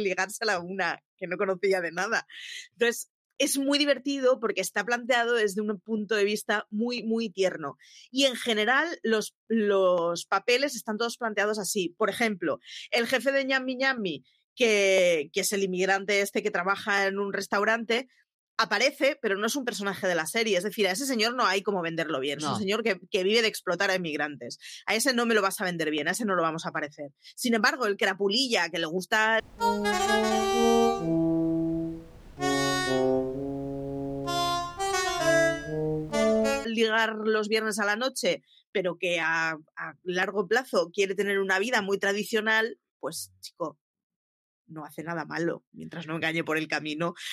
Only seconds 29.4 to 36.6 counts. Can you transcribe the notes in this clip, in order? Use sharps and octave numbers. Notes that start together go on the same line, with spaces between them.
G#3 A#4
G#4
F#4
G4
A3 G#4
F#4
G4
A#3
E3
C#3 F#4
C3
C#3
F4
G4
F#4
F4
D3 E4
D#3
A3 D4
C#4